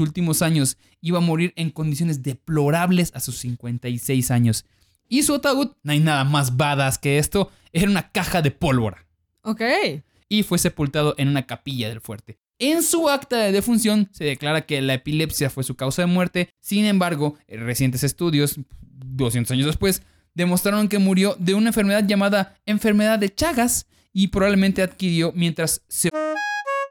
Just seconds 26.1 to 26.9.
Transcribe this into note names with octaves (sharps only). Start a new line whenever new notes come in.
D#4
G#5
C#5